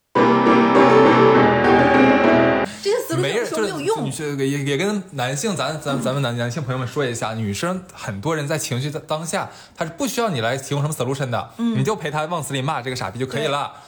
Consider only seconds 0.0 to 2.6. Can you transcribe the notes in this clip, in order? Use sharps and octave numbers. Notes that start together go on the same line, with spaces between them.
C3 E3 G3 A#3 B4
C3 E3 G3 A#3
C3 E3 G3 A#3 C#5
A4
C3 E3 G3 A#3
E2 B2 G#3
E2 B2 G#3 G4
C#4
E2 B2 G#3 C4
C#4
E2 B2 G#3 E4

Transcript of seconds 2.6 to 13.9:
这些 solution 没人没有用。也也跟男性，咱咱咱们男男性朋友们说一下，女生很多人在情绪的当下，他是不需要你来提供什么 solution 的，你就陪他往死里骂这个傻逼就可以了。